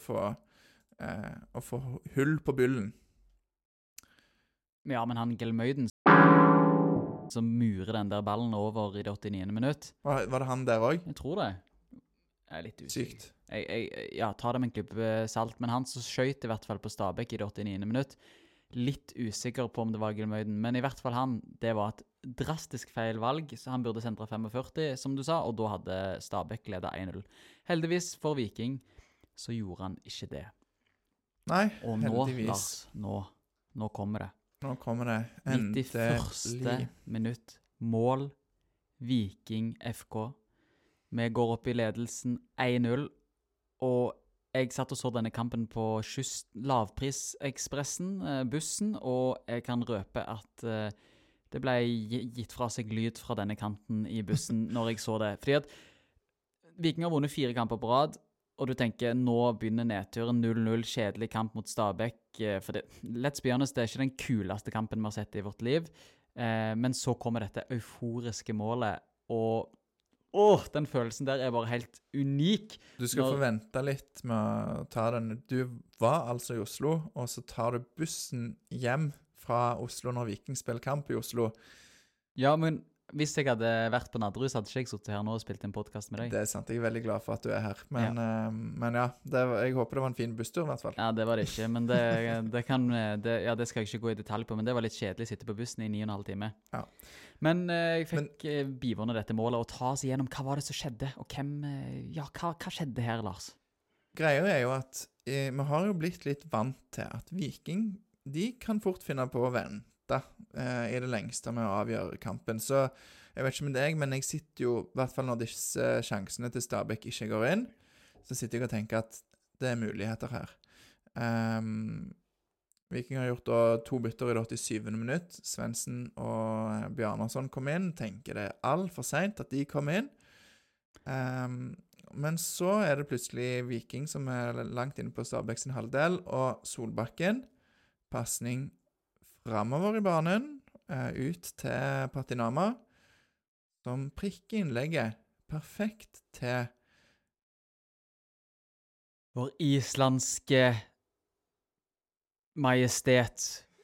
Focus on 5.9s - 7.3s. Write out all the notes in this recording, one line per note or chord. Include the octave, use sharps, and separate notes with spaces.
D3 E3 G3 G#3 C#4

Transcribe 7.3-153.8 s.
som murer den der ballen over i det 89. minutt, Var, var det han der òg? jeg tror det. Jeg er litt usikker. Sykt. Jeg, jeg, ja, ta det med en klype salt, men han som skøyt i hvert fall på Stabæk i det 89. minutt, litt usikker på om det var Gilmøyden, men i hvert fall han, det var et drastisk feil valg, så han burde sentra 45, som du sa, og da hadde Stabæk leda 1-0. Heldigvis for Viking så gjorde han ikke det. Nei, Og nå, heldigvis. Lars, nå, nå kommer det. Nå kommer det 91. minutt. Mål. Viking FK. Vi går opp i ledelsen 1-0, og jeg satt og så denne kampen på kyst, Lavprisekspressen, eh, bussen, og jeg kan røpe at eh, det ble gitt fra seg lyd fra denne kanten i bussen når jeg så det. Fordi at Viking har vunnet fire kamper på rad, og du tenker nå begynner nedturen 0-0, kjedelig kamp mot Stabæk. eh, For det, let's be honest, det er ikke den kuleste kampen vi har sett i vårt liv. Men så kommer dette euforiske målet, og åh, den følelsen der er bare helt unik. Du skal Når- få vente litt med å ta den. Du var altså i Oslo, og så tar du bussen hjem fra Oslo når Viking spiller kamp i Oslo. Ja, men Hvis jeg hadde vært på Nadderud, hadde ikke jeg sittet her nå og spilt en podkast med deg. Det er sant. Jeg er veldig glad for at du er her. Men ja, men ja det, jeg håper det var en fin busstur, i hvert fall. Ja, det var det ikke, men det, det kan det, Ja, det skal jeg ikke gå i detalj på, men det var litt kjedelig å sitte på bussen i ni og timer. Ja. Men uh, jeg fikk eh, bivåne dette målet og ta oss igjennom hva var det som skjedde, og hvem Ja, hva, hva skjedde her, Lars? Greia er jo at vi har jo blitt litt vant til at Viking de kan fort finne på å vente eh, i det lengste med å avgjøre kampen. Så jeg vet ikke med deg, men jeg sitter jo, i hvert fall når disse sjansene til Stabæk ikke går inn, så sitter jeg og tenker at det er muligheter her. Um, Viking har gjort da to bytter i det 87. minutt. Svendsen og Bjarnarsson kom inn. Tenker det er altfor seint at de kom inn. Um, men så er det plutselig Viking som er langt inne på Stabæk sin halvdel, og Solbakken. Pasning framover i banen, eh, ut til Patinama, som prikker innlegget perfekt til Vår islandske majestet